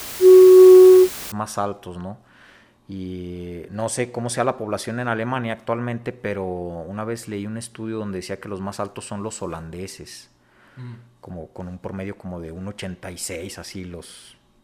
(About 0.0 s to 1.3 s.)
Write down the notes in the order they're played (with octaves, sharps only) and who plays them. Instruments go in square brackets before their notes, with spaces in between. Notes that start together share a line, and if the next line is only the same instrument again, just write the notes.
[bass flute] F#4